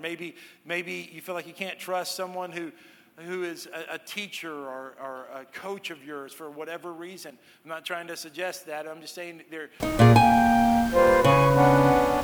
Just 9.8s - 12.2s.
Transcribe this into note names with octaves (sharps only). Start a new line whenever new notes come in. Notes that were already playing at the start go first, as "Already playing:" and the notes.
D#4
A#2 G#4 D5
A#3 G5 G#5 G6
G3 A#3 F4 B4 C5
C#3 G#5 C#6
B3 C#4 D4 F#5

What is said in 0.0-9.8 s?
maybe maybe you feel like you can't trust someone who who is a, a teacher or, or, a coach of yours for whatever reason. I'm not trying to suggest that. I'm just saying you,